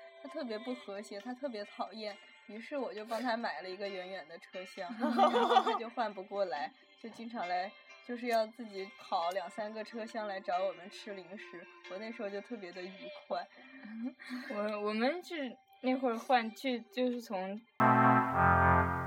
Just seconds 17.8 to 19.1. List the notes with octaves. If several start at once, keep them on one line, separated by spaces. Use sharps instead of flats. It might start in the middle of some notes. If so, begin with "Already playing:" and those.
Already playing: B2 A3 C4
F2 C3 F3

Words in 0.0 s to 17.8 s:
他特别不和谐，他特别讨厌。于是我就帮他买了一个远远的车厢， 然后他就换不过来，就经常来，就是要自己跑两三个车厢来找我们吃零食。我那时候就特别的愉快。我我们是那会儿换去，就是从